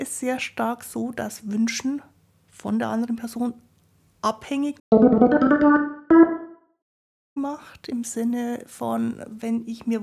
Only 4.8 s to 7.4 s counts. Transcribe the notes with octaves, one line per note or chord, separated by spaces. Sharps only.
A3
B3
A3
B3
D4
C4
D4
D4
E4